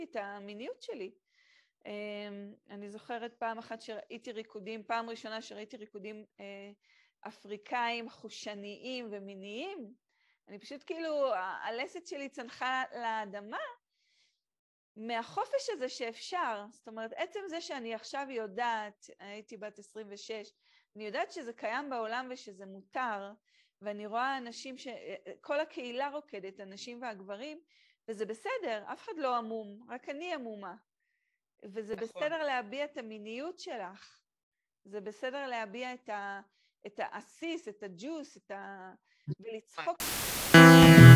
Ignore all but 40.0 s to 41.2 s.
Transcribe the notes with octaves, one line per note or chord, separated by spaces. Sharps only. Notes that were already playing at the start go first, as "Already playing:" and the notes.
E3 C4
D#3 D#4
E2 B2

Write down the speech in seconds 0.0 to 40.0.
את המיניות שלי. אני זוכרת פעם אחת שראיתי ריקודים, פעם ראשונה שראיתי ריקודים אפריקאים חושניים ומיניים, אני פשוט כאילו, הלסת שלי צנחה לאדמה מהחופש הזה שאפשר. זאת אומרת, עצם זה שאני עכשיו יודעת, הייתי בת 26, אני יודעת שזה קיים בעולם ושזה מותר, ואני רואה אנשים ש... כל הקהילה רוקדת, הנשים והגברים, וזה בסדר, אף אחד לא עמום, רק אני עמומה. וזה נכון. בסדר להביע את המיניות שלך, זה בסדר להביע את, ה... את העסיס, את הג'וס, את ה... ולצחוק